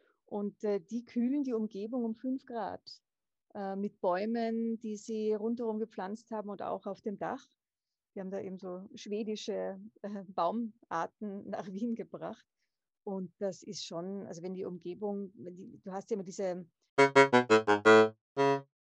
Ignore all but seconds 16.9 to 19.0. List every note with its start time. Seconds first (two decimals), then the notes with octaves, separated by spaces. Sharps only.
16.98 C#3
17.16 C#3
17.33 B2
17.50 A2
17.68 G#2
17.85 A2
18.38 C#3